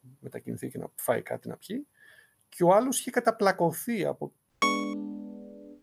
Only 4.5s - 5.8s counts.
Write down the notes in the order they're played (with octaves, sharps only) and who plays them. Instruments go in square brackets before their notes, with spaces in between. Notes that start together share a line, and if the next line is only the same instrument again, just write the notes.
[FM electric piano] G#3 B3 D4 [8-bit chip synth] C#6